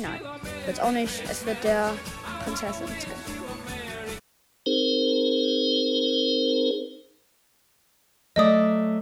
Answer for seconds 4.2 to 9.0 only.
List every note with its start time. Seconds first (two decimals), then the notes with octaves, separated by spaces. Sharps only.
4.66 C4 D#4 G#4 A#4 C5
8.36 F#3 A3 D5 D#5 D#6